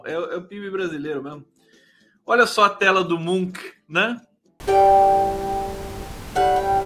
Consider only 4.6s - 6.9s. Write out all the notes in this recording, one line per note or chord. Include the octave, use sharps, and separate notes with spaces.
A2 G3 G5
A2 G3 F#5
G5